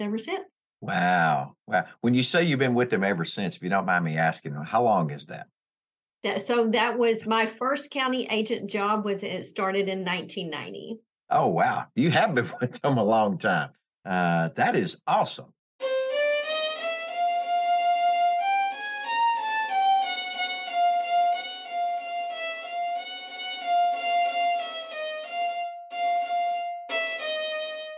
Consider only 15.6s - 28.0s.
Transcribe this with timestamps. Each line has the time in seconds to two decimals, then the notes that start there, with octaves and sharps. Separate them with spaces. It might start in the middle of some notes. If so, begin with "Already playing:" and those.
15.81 C5
16.13 D5
16.46 D#5
16.78 E5
17.11 F5
17.44 F5
18.42 G5
18.74 G#5
19.07 A#5
19.40 A5
19.72 G5
20.05 F#5
20.37 F#5
20.70 F5
21.03 F5
21.35 F#5
21.68 F5
22.00 F5
22.33 E5
22.66 F5
22.99 F#5
23.31 F#5
23.64 F5
23.96 F5
24.29 F5
24.62 E5
24.94 D#5
25.26 F5
25.92 F5
26.25 F5
26.90 E5
27.22 D#5